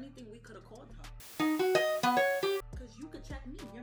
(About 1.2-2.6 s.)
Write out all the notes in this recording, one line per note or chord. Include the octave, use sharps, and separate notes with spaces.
D#4
F#4
D#5
B3
C#5
G4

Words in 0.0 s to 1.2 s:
anything, we could have called her